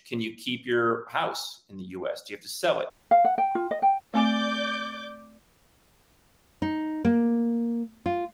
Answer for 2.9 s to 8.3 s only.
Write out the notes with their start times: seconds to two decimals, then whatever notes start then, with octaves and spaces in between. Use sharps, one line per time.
3.11 F5
3.25 F#5
3.38 G5
3.55 F4
3.71 D#5
3.82 G5
4.14 A3 C4 D5 G#5 D6 G6
6.62 D#4
7.05 A#3
8.06 F4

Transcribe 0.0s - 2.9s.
Can you keep your house in the U.S.? Do you have to sell it?